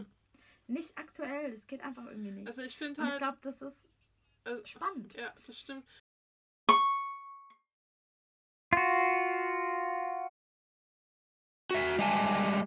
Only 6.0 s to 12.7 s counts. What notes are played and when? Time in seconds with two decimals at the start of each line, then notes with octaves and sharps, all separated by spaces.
6.69 C#6
8.73 F4 F#4
11.71 F#4 E5
11.99 G3 G#3 G4 E5 G#5 A5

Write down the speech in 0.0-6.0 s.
Mhm. Nicht aktuell, das geht einfach irgendwie nicht. Also ich finde und ich halt. glaube, das ist äh, spannend. Ja, das stimmt.